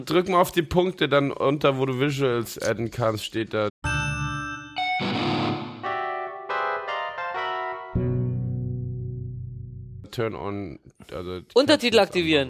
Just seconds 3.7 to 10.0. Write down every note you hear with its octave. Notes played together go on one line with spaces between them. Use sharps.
C#2 A#2 D3 D4 E6 G6 E7
F#5
F#3 G3 B3 C#4 E4 B4
A2 D3 B3 D4 D#4 F4
F#4 G4 D5 E5
G4 G#4 B4 C5 D5 E5
D5 D#5 F5 A#5 C6
C5 F5 A5
F#4 A#4 E5 B5
G1 F#2 B2 F#3